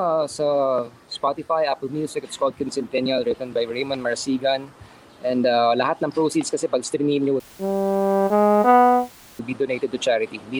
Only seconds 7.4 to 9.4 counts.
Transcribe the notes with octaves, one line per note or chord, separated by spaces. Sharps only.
G3
G#3
B3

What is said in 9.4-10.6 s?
will be donated to charity. Hindi